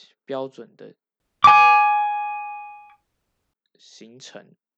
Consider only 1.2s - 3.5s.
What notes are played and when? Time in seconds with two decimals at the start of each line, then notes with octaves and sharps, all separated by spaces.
1.44 G#5 D6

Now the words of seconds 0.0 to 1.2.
标准的